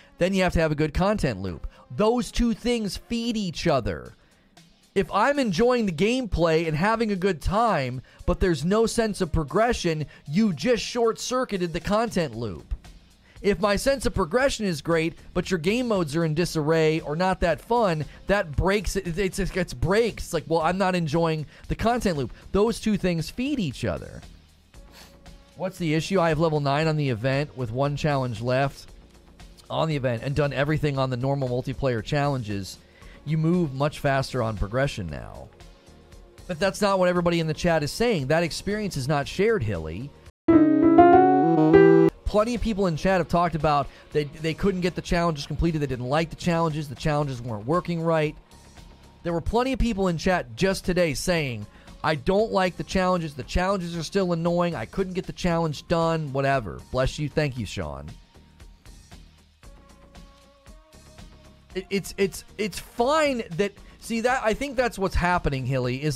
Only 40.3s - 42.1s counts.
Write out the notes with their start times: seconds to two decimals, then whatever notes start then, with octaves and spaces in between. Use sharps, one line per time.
40.48 E4
40.53 D3 D#4
40.68 C#3
40.82 E4
40.98 F4
41.13 F#4
41.43 E3
41.57 D#3
41.71 E3 G4